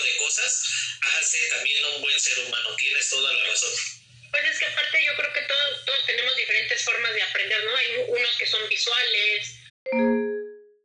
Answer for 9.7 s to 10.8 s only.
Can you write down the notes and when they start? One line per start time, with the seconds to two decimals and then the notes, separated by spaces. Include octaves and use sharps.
9.86 C5
9.92 A#3
9.99 G#4